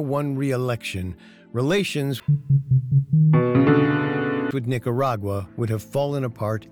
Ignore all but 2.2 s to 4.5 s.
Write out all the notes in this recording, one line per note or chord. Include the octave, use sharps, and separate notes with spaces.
D3
C#3
C3
C#3
D#3
B2
C#3
D3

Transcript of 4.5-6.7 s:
with Nicaragua would have fallen apart